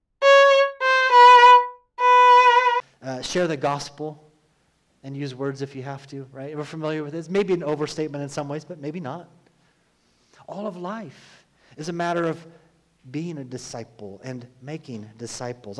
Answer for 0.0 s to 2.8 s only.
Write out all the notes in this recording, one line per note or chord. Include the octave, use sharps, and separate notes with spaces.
C#5
C5
B4
B4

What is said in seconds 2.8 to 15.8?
Uh, share the gospel and use words if you have to, right? We're familiar with this. Maybe an overstatement in some ways, but maybe not. All of life is a matter of being a disciple and making disciples.